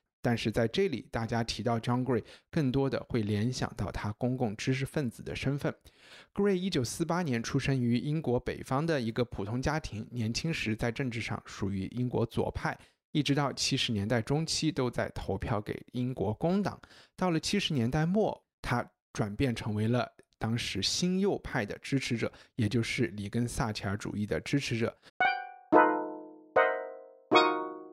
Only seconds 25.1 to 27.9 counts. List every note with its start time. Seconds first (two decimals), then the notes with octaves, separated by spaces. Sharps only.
25.21 F#5 G5
25.73 D#4 F4 A4 B4
26.56 A#4 C5 D#5 E5 F#5
27.32 D#4 F4 F#4 A#4 C#6 D#6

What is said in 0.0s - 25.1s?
但是在这里，大家提到 John Gray，更多的会联想到他公共知识分子的身份。Gray 一九四八年出生于英国北方的一个普通家庭，年轻时在政治上属于英国左派，一直到七十年代中期都在投票给英国工党。到了七十年代末，他转变成为了。当时新右派的支持者，也就是里根撒切尔主义的支持者，